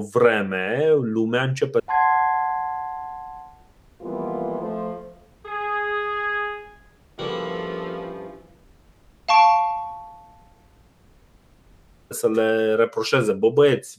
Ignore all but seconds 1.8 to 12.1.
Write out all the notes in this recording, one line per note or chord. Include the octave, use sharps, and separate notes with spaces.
F#5 A5 C6 G#6 C7
F2 E3 G3 A#3 B3 F4
F3 A3 C5
G#4
G2 F3 G3 A#3 C#4 E4 F#4 A4
F5 A5 C#6 D7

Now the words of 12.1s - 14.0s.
să le reproșeze. Bă, băieți,